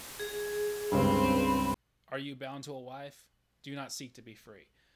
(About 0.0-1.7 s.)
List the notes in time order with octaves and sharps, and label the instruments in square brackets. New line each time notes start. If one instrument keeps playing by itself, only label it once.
[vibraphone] G#4
[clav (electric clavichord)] C#2 G2 [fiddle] C4 [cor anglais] B4